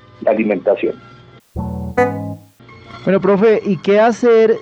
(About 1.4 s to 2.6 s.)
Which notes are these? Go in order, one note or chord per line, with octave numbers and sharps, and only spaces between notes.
E2 B2 F#3 A3
G#2 E3 G#3 B3 C#4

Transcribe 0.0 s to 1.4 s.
la alimentación.